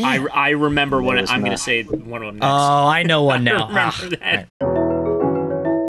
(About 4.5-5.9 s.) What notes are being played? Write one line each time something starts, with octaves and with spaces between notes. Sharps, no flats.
E1 E2 B2 C#5
E4 E5
B4
G#4
G#1 F#2 E3 C#4 F#4 B4
B4
C#5
E4 E5